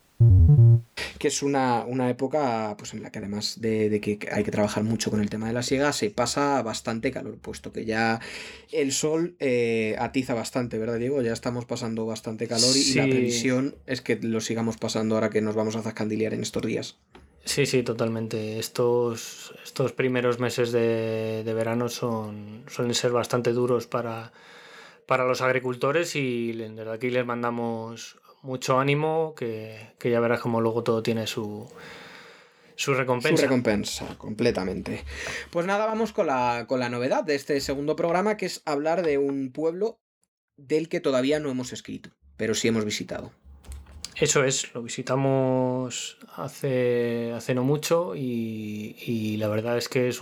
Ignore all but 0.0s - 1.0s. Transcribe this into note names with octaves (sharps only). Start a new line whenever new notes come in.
A#2
F#2
E2
D3
A#2